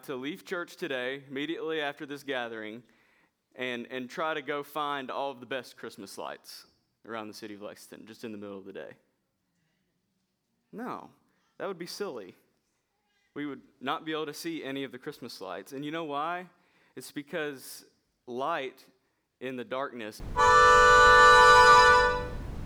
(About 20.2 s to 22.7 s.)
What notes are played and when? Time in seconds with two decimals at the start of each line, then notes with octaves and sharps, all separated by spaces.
20.38 A4 B4 D5